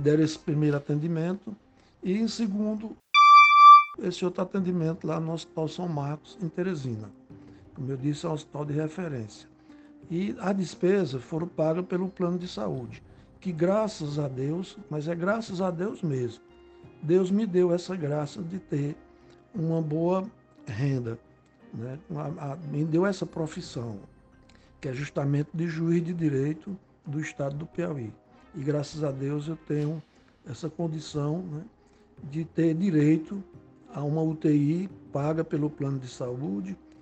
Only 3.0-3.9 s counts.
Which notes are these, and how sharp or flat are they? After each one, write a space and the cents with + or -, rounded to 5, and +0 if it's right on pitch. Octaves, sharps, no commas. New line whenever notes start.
D6 -10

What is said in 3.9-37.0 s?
esse outro atendimento lá no Hospital São Marcos, em Teresina como eu disse, é um hospital de referência. E as despesas foram pagas pelo plano de saúde, que graças a Deus, mas é graças a Deus mesmo, Deus me deu essa graça de ter uma boa renda, né? me deu essa profissão, que é justamente de juiz de direito do estado do Piauí. E graças a Deus eu tenho essa condição né, de ter direito a uma UTI paga pelo plano de saúde,